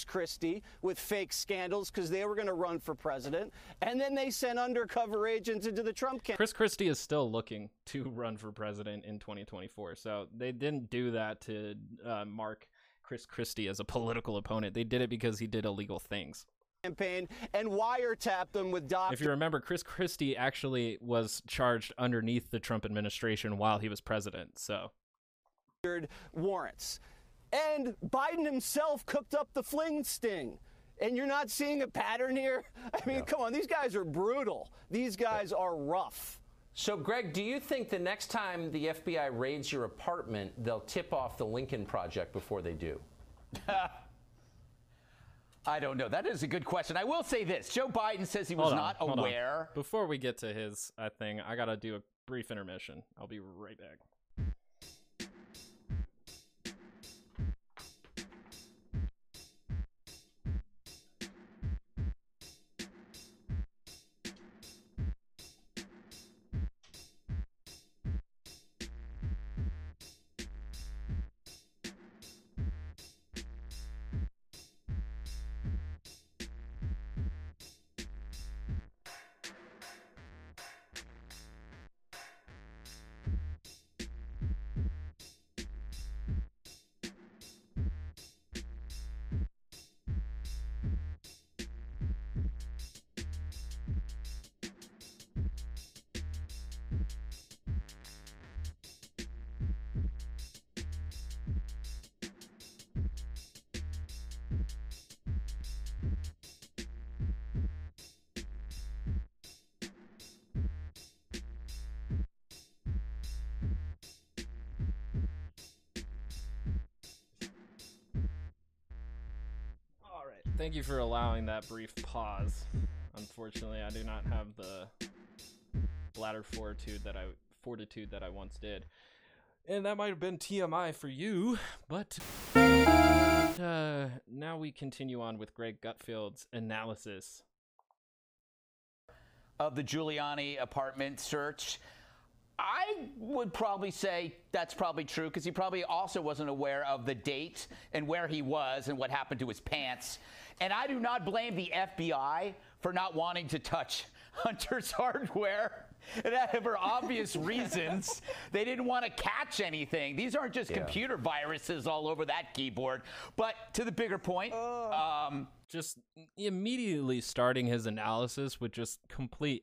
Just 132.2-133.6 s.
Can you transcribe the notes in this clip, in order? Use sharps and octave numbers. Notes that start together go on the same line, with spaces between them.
D#2 C4 A#4 F5 D7
D#4 E4 G#5